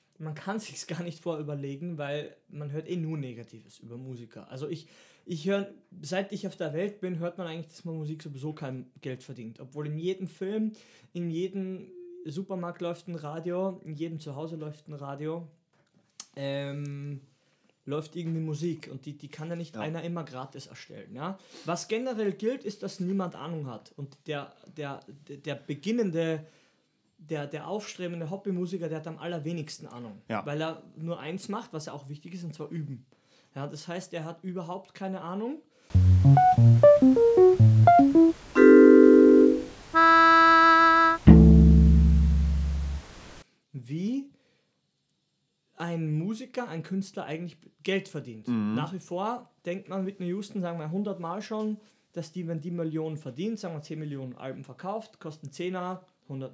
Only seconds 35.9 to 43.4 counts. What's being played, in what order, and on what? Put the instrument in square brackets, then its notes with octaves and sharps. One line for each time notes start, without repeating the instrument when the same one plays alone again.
[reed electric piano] F#2
C#3
F#5
A#2
D5
C4
A#4
F#4
A2
F5
C#4
E4
[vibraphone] C4 D#4 F4 G4 A4 B4
[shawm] E4
[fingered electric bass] C#2 E3 F#3 A3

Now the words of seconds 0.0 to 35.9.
man kann sich gar nicht vorüberlegen, weil man hört eh nur Negatives über Musiker. Also ich, ich höre, seit ich auf der Welt bin, hört man eigentlich, dass man Musik sowieso kein Geld verdient. Obwohl in jedem Film, in jedem Supermarkt läuft ein Radio, in jedem Zuhause läuft ein Radio. Ähm, läuft irgendwie Musik und die, die kann ja nicht einer immer gratis erstellen. Ja? Was generell gilt, ist, dass niemand Ahnung hat und der, der, der, beginnende, der, der aufstrebende Hobbymusiker, der hat am allerwenigsten Ahnung, Ja. weil er nur eins macht, was ja auch wichtig ist, und zwar üben. Ja, das heißt, er hat überhaupt keine Ahnung,